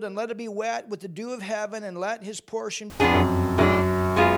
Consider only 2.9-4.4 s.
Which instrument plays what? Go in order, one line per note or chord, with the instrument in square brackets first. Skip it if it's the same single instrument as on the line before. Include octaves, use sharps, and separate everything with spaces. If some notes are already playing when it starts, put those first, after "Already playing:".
[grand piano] F2 [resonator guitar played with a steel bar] F3 B3 D4 G#4
[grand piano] F#2
[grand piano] F#2 [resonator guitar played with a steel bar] A2 G#3 D4
[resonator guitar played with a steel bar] G#3 B3 F4 G#4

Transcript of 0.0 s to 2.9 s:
and let it be wet with the dew of heaven, and let his portion